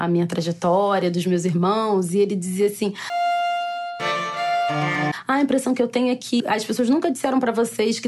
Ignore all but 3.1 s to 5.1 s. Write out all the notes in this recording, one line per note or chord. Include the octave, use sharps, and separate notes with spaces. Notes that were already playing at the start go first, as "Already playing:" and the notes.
Already playing: F5
F3 A3 D5
F5
D3 D5
F3
D3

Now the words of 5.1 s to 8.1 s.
"Ah, a impressão que eu tenho é que as pessoas nunca disseram pra vocês que